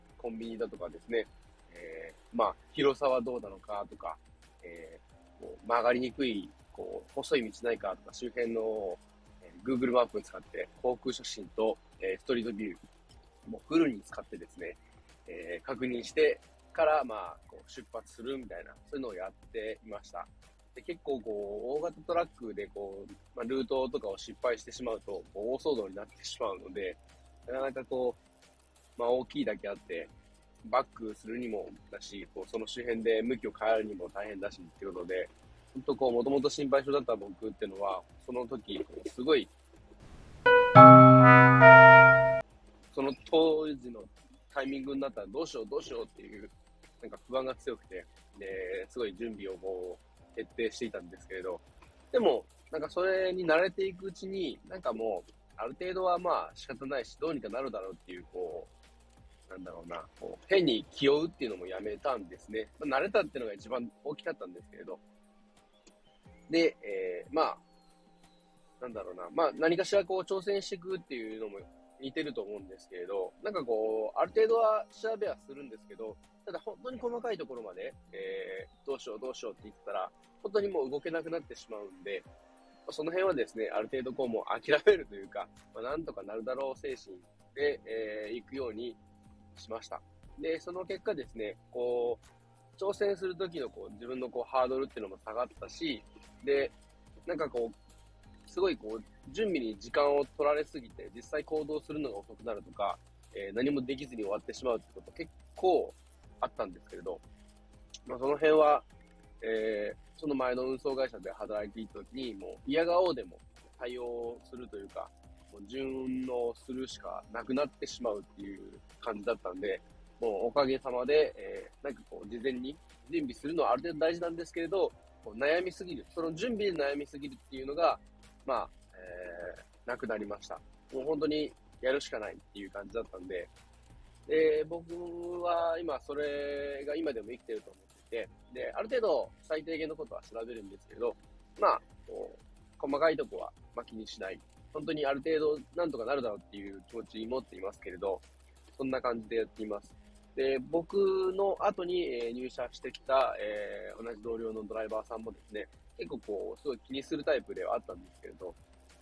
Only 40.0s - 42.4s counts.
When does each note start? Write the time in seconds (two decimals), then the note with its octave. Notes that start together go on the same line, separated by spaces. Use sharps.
40.46 B4
40.75 C3 D#5 G#5 C#6 E6 C#7
41.21 B3
41.61 A#4 E5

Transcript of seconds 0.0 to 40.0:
コンビニだとかですね、えー、まあ、広さはどうなのかとか、えー、こう曲がりにくいこう、細い道ないかとか周辺の、えー、Google マップを使って航空写真と、えー、ストリートビュー、もうフルに使ってですね、えー、確認してから、まあ、こう出発するみたいな、そういうのをやっていました。で結構こう、大型トラックでこう、まあ、ルートとかを失敗してしまうと、大騒動になってしまうので、なかなかこう、まあ大きいだけあって、バックするにもだし、こうその周辺で向きを変えるにも大変だしっていうことで、本当こう、もともと心配性だった僕っていうのは、その時、すごい、